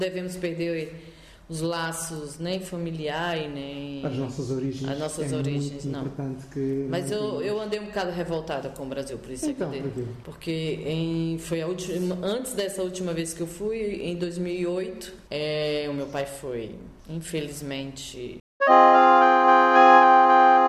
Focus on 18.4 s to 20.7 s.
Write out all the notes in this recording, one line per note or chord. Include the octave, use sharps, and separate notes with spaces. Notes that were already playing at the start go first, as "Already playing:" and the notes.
C#5
C4 F4 G#4 D#5
F5
G5
G5
G#5
G5
G5